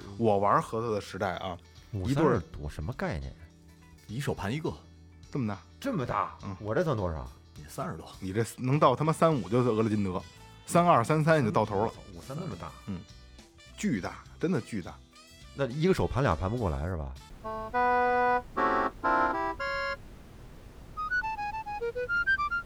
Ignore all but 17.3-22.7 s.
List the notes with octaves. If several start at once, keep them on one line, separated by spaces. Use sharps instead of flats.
A3
B3 B4
A3 C4 C#4 E4 F#4 G4
C4 D4 E4 F4 A#4
E4 G4
C#5 C6 F6
D#6
F#6
A5
G#5
A5
G#5
A#4
B4
F6
G6
D6
F6